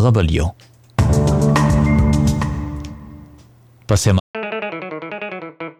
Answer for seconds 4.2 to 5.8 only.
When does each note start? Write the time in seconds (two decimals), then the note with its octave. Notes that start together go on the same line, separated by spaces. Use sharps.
4.35 A3
4.43 G#3
4.52 A3
4.62 G#3
4.72 E3
4.82 F#3
4.91 D#3
5.02 E3
5.12 G#3
5.22 G#3
5.32 F#3
5.42 E3
5.60 E3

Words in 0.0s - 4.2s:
rebel·lió. Passem